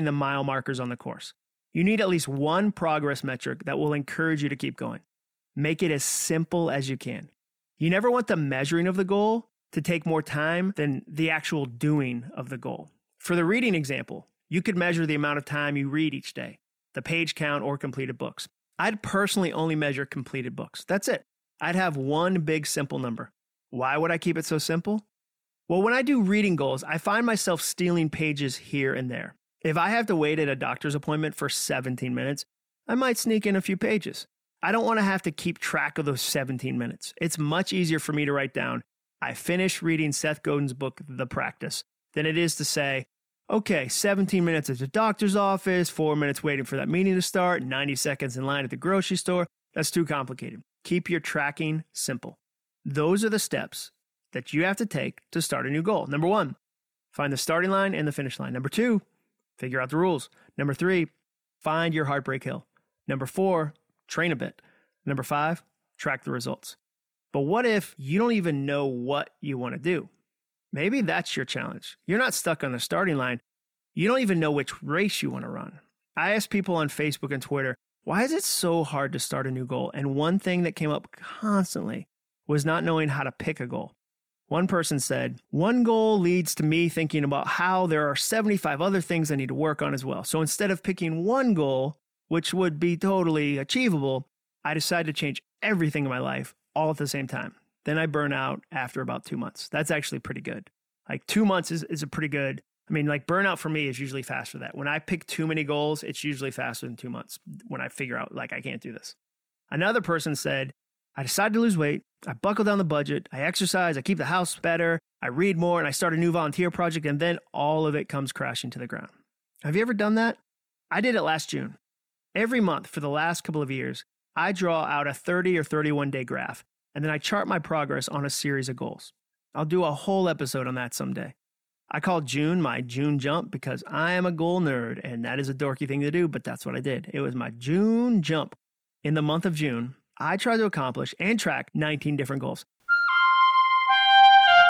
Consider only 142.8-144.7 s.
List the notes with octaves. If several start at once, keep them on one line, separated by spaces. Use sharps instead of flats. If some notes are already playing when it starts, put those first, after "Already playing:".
F6
C6
G5
F5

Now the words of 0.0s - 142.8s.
the mile markers on the course. You need at least one progress metric that will encourage you to keep going. Make it as simple as you can. You never want the measuring of the goal to take more time than the actual doing of the goal. For the reading example, you could measure the amount of time you read each day, the page count, or completed books. I'd personally only measure completed books. That's it. I'd have one big simple number. Why would I keep it so simple? Well, when I do reading goals, I find myself stealing pages here and there. If I have to wait at a doctor's appointment for 17 minutes, I might sneak in a few pages. I don't want to have to keep track of those 17 minutes. It's much easier for me to write down, I finished reading Seth Godin's book, The Practice, than it is to say, okay, 17 minutes at the doctor's office, four minutes waiting for that meeting to start, 90 seconds in line at the grocery store. That's too complicated. Keep your tracking simple. Those are the steps that you have to take to start a new goal. Number one, find the starting line and the finish line. Number two, figure out the rules. Number three, find your heartbreak hill. Number four, train a bit. Number five, track the results. But what if you don't even know what you want to do? Maybe that's your challenge. You're not stuck on the starting line. You don't even know which race you want to run. I ask people on Facebook and Twitter, Why is it so hard to start a new goal? And one thing that came up constantly was not knowing how to pick a goal. One person said, One goal leads to me thinking about how there are 75 other things I need to work on as well. So instead of picking one goal, which would be totally achievable, I decided to change everything in my life all at the same time. Then I burn out after about two months. That's actually pretty good. Like two months is, is a pretty good. I mean, like burnout for me is usually faster than that. When I pick too many goals, it's usually faster than two months when I figure out like I can't do this. Another person said, I decided to lose weight. I buckle down the budget. I exercise. I keep the house better. I read more and I start a new volunteer project. And then all of it comes crashing to the ground. Have you ever done that? I did it last June. Every month for the last couple of years, I draw out a 30 or 31 day graph and then I chart my progress on a series of goals. I'll do a whole episode on that someday. I call June my June jump because I am a goal nerd and that is a dorky thing to do, but that's what I did. It was my June jump. In the month of June, I tried to accomplish and track 19 different goals.